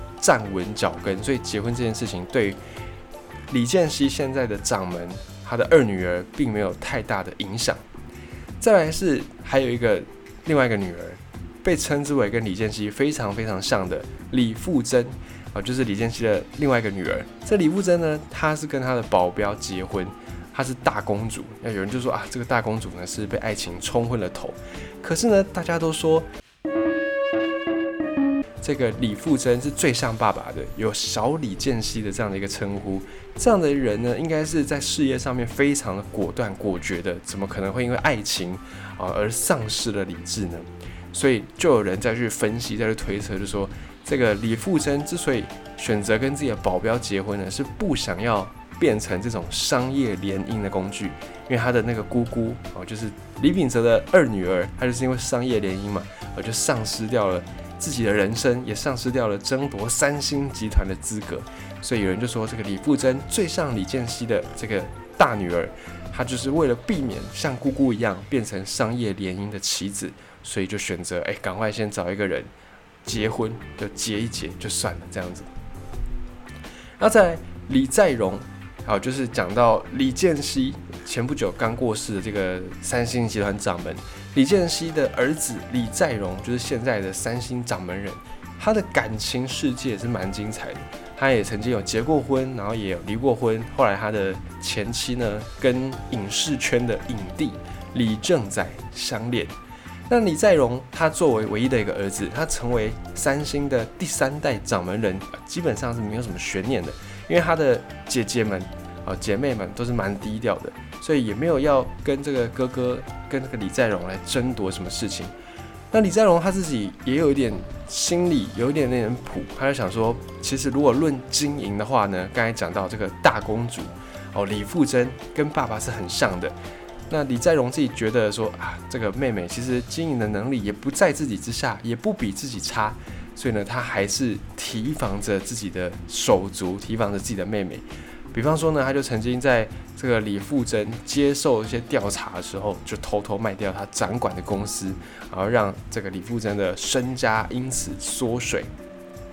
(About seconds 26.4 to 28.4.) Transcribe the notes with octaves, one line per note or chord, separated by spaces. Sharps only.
D#4 C#5
E4
D#4
E4
E4
D#4 D#5
C#4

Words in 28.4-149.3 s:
这个李富珍是最像爸爸的，有小李健熙的这样的一个称呼。这样的人呢，应该是在事业上面非常的果断果决的，怎么可能会因为爱情啊而丧失了理智呢？所以就有人再去分析，再去推测，就说这个李富珍之所以选择跟自己的保镖结婚呢，是不想要变成这种商业联姻的工具，因为他的那个姑姑哦，就是李秉哲的二女儿，她就是因为商业联姻嘛，而就丧失掉了自己的人生，也丧失掉了争夺三星集团的资格。所以有人就说，这个李富珍最像李健熙的这个大女儿，她就是为了避免像姑姑一样变成商业联姻的棋子。所以就选择哎，赶快先找一个人结婚，就结一结就算了这样子。那在李在镕，好，就是讲到李健熙前不久刚过世的这个三星集团掌门李健熙的儿子李在镕，就是现在的三星掌门人。他的感情世界是蛮精彩的，他也曾经有结过婚，然后也有离过婚。后来他的前妻呢，跟影视圈的影帝李正宰相恋。那李在镕他作为唯一的一个儿子，他成为三星的第三代掌门人，基本上是没有什么悬念的，因为他的姐姐们啊姐妹们都是蛮低调的，所以也没有要跟这个哥哥跟这个李在镕来争夺什么事情。那李在镕他自己也有一点心里有一点那点谱，他就想说，其实如果论经营的话呢，刚才讲到这个大公主哦，李富真跟爸爸是很像的。那李在镕自己觉得说啊，这个妹妹其实经营的能力也不在自己之下，也不比自己差，所以呢，他还是提防着自己的手足，提防着自己的妹妹。比方说呢，他就曾经在这个李富珍接受一些调查的时候，就偷偷卖掉他掌管的公司，然后让这个李富珍的身家因此缩水。